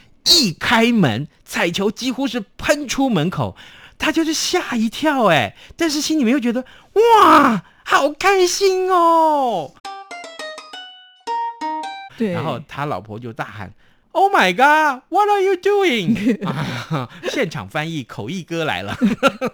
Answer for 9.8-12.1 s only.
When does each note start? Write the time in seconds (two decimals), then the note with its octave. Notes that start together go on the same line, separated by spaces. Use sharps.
9.85 G4
10.11 F5
10.24 E5
10.39 D#5
10.58 D#6
10.73 F#5
11.27 A#4
11.61 D#4
11.83 G5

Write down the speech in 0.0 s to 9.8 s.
一开门，彩球几乎是喷出门口，他就是吓一跳，哎，但是心里面又觉得哇。好开心哦！